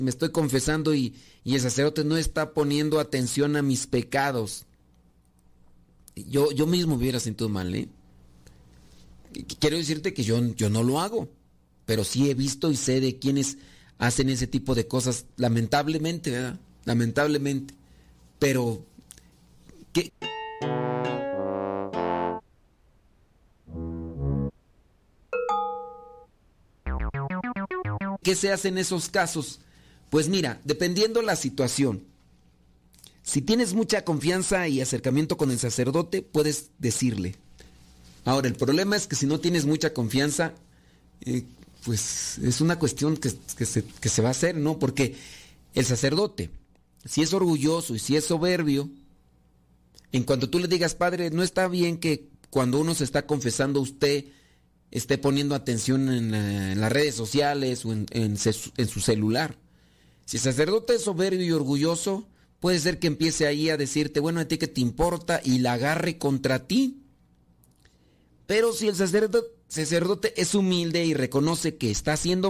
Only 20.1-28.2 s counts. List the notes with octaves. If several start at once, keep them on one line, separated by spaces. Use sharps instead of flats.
A4 A#5
B2 D3
C#4 C#5
G2
F2 A3
E2
C#2
A#4 B4
G#5 D#6
C2
A1
C#3
F#3
B3
G3
F#4
G#2
G3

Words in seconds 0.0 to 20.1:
me estoy confesando y, el sacerdote no está poniendo atención a mis pecados. Yo, yo mismo hubiera sentido mal, ¿eh? Quiero decirte que yo, yo no lo hago, pero sí he visto y sé de quienes hacen ese tipo de cosas, lamentablemente, ¿verdad? Lamentablemente. Pero, ¿qué,